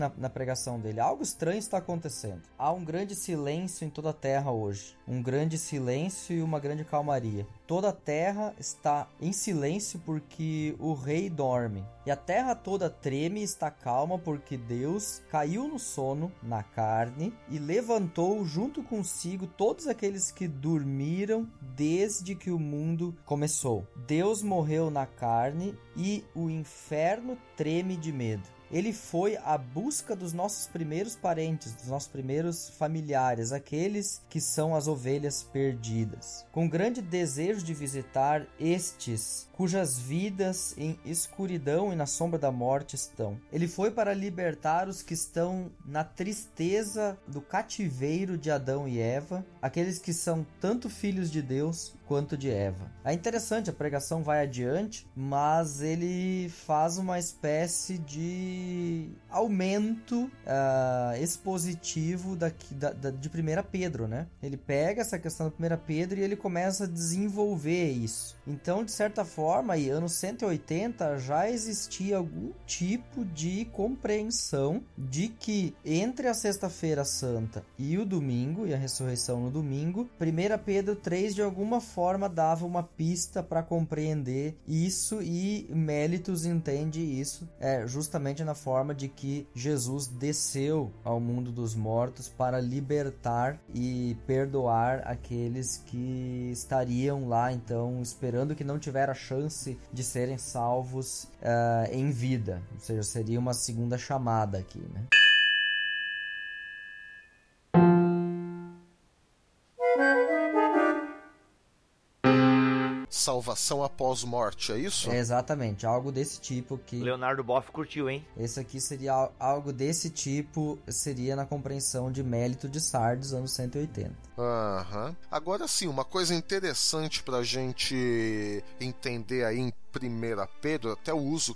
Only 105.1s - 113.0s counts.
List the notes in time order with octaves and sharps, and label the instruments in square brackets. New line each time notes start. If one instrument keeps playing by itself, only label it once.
[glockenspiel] G#6 A6 D#7 E7 F#7
[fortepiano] F3
[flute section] B4 F5 B5
C#4 F#5 G6
B4
D#4 E5
D#4 G#4 A4 A5
D4 D#4 F4 G4
[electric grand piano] C3 C4 G#4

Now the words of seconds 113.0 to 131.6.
Salvação após morte, é isso? É exatamente, algo desse tipo que Leonardo Boff curtiu, hein? Esse aqui seria algo desse tipo, seria na compreensão de mérito de Sardes, anos 180. Aham. Agora sim, uma coisa interessante pra gente entender aí em 1 Pedro, até o uso